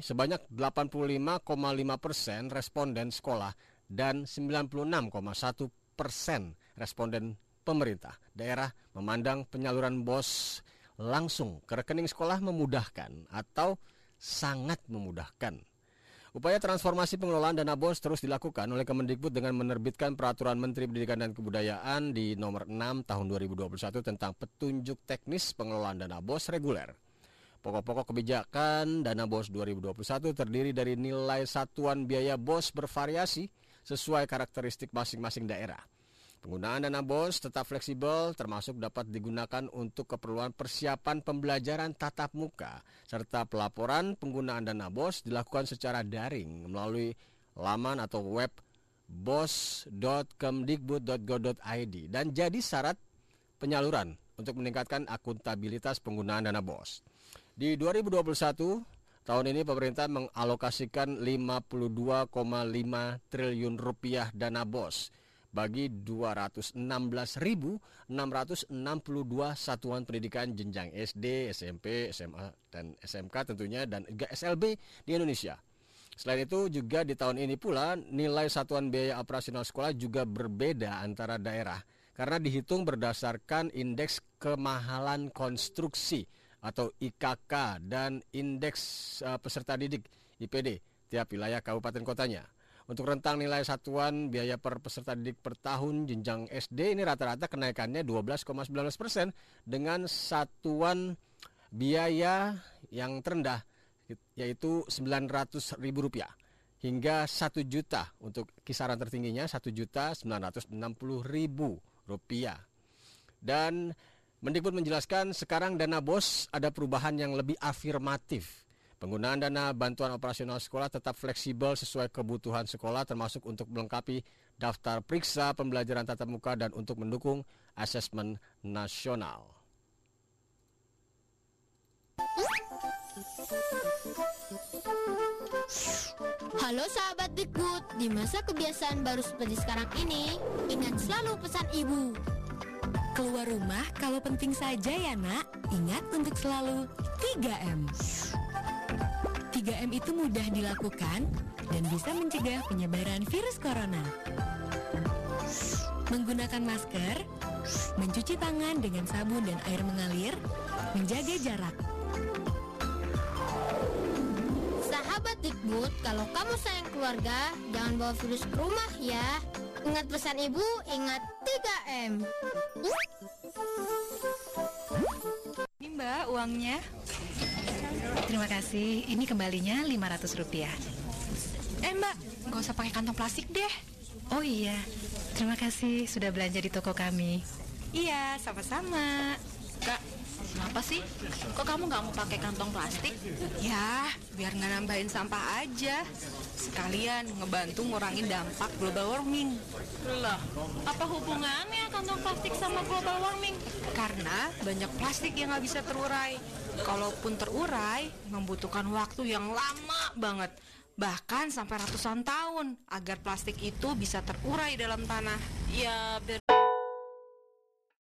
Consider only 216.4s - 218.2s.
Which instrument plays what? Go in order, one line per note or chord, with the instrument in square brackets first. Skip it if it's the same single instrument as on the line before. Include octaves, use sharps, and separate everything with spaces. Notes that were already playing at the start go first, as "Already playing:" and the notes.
[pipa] A4 B4 F#5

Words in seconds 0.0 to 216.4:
sebanyak 85,5 persen responden sekolah dan 96,1 persen responden pemerintah daerah memandang penyaluran BOS langsung ke rekening sekolah memudahkan atau sangat memudahkan. Upaya transformasi pengelolaan dana BOS terus dilakukan oleh Kemendikbud dengan menerbitkan Peraturan Menteri Pendidikan dan Kebudayaan di nomor 6 tahun 2021 tentang petunjuk teknis pengelolaan dana BOS reguler. Pokok-pokok kebijakan dana BOS 2021 terdiri dari nilai satuan biaya BOS bervariasi sesuai karakteristik masing-masing daerah. Penggunaan dana BOS tetap fleksibel termasuk dapat digunakan untuk keperluan persiapan pembelajaran tatap muka serta pelaporan penggunaan dana BOS dilakukan secara daring melalui laman atau web bos.kemdikbud.go.id dan jadi syarat penyaluran untuk meningkatkan akuntabilitas penggunaan dana BOS. Di 2021 tahun ini pemerintah mengalokasikan 52,5 triliun rupiah dana BOS bagi 216.662 satuan pendidikan jenjang SD, SMP, SMA, dan SMK tentunya dan juga SLB di Indonesia. Selain itu juga di tahun ini pula nilai satuan biaya operasional sekolah juga berbeda antara daerah karena dihitung berdasarkan indeks kemahalan konstruksi atau IKK dan indeks uh, peserta didik IPD tiap wilayah kabupaten kotanya. Untuk rentang nilai satuan biaya per peserta didik per tahun jenjang SD ini rata-rata kenaikannya 12,19 persen dengan satuan biaya yang terendah yaitu 900 ribu rupiah hingga 1 juta untuk kisaran tertingginya 1 juta 960 ribu rupiah. Dan Mendikbud menjelaskan sekarang dana BOS ada perubahan yang lebih afirmatif Penggunaan dana bantuan operasional sekolah tetap fleksibel sesuai kebutuhan sekolah termasuk untuk melengkapi daftar periksa pembelajaran tatap muka dan untuk mendukung asesmen nasional. Halo sahabat Dikbud, di masa kebiasaan baru seperti sekarang ini, ingat selalu pesan ibu. Keluar rumah kalau penting saja ya nak, ingat untuk selalu 3M. 3M itu mudah dilakukan dan bisa mencegah penyebaran virus corona. Menggunakan masker, mencuci tangan dengan sabun dan air mengalir, menjaga jarak. Sahabat Dikbud, kalau kamu sayang keluarga, jangan bawa virus ke rumah ya. Ingat pesan ibu, ingat 3M. Ini mbak uangnya. Terima kasih. Ini kembalinya 500 rupiah. Eh mbak, nggak usah pakai kantong plastik deh. Oh iya, terima kasih sudah belanja di toko kami. Iya, sama-sama. Kak, kenapa sih? Kok kamu nggak mau pakai kantong plastik? Ya, biar nggak nambahin sampah aja. Sekalian ngebantu ngurangin dampak global warming. Loh, apa hubungannya kantong plastik sama global warming? Karena banyak plastik yang nggak bisa terurai. Kalaupun terurai, membutuhkan waktu yang lama banget. Bahkan sampai ratusan tahun agar plastik itu bisa terurai dalam tanah. Ya, biar